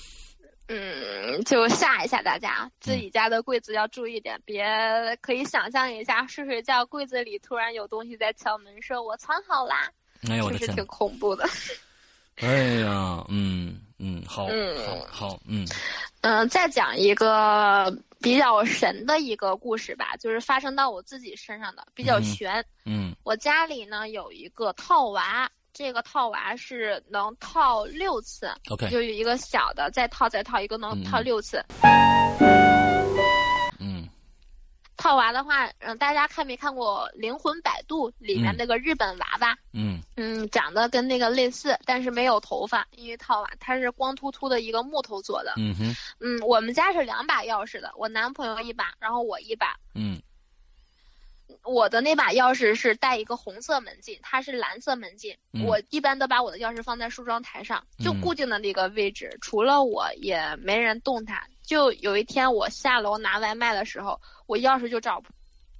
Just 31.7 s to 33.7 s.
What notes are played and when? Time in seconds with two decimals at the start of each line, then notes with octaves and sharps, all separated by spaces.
31.84 F#1 G#5 A#5
32.41 D2 G2 D4 F#5
33.18 D5 B5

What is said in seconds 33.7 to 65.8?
嗯套娃的话，嗯，大家看没看过《灵魂摆渡》里面嗯那个日本娃娃？嗯嗯，长得跟那个类似，但是没有头发，因为套娃它是光秃秃的一个木头做的。嗯哼，嗯，我们家是两把钥匙的，我男朋友一把，然后我一把。嗯我的那把钥匙是带一个红色门禁，它是蓝色门禁。嗯我一般都把我的钥匙放在梳妆台上，就嗯固定的那个位置，除了我也没人动它。就有一天我下楼拿外卖的时候，我钥匙就找不